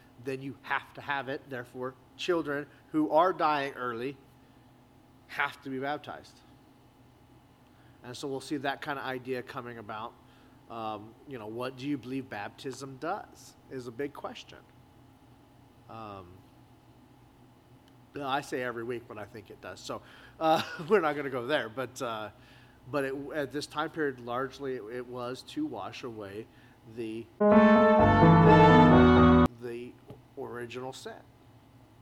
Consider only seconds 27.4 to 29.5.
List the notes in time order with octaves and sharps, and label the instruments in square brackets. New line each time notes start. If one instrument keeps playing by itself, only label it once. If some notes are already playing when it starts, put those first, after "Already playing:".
Already playing: [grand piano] G#3
[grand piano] A3 [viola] A4
[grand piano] A3
[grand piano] G1 [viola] A4
[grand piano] E3
[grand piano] D#3 [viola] A4
[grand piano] B3
[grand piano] E2 [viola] F#4
[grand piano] E2